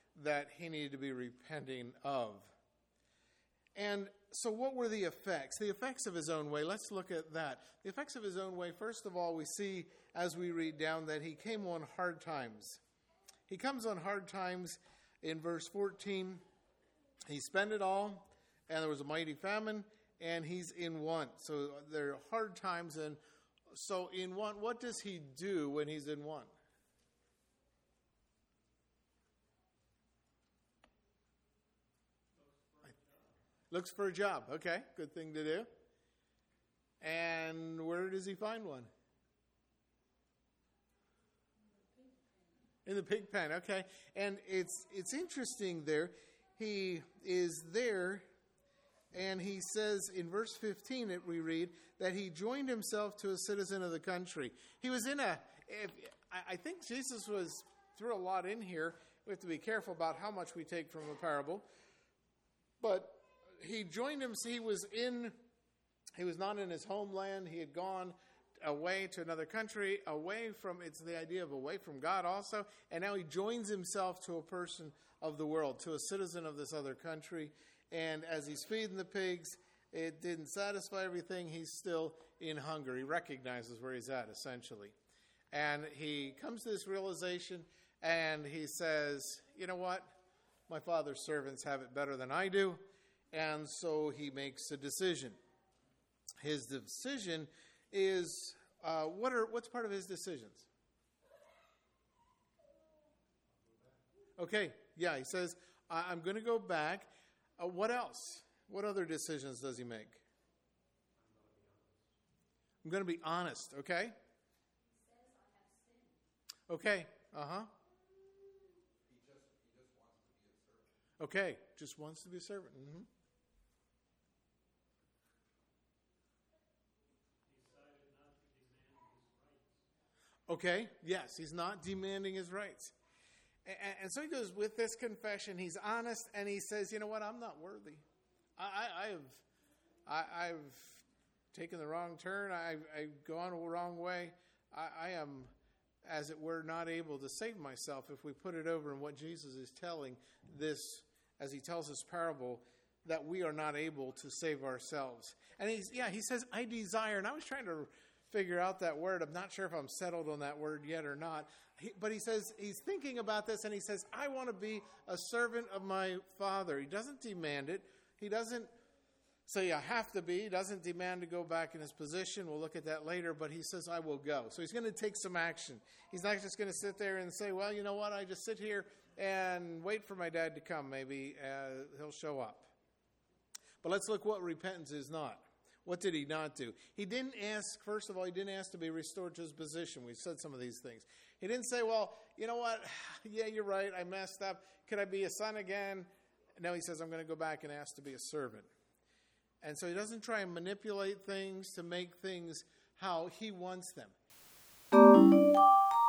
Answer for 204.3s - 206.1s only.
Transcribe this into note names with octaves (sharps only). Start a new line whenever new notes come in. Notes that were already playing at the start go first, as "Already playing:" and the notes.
A3 B3 G4 D5 A#5 D6
G3 C#4 E4
D4 D5
G5 D6
A#5 D6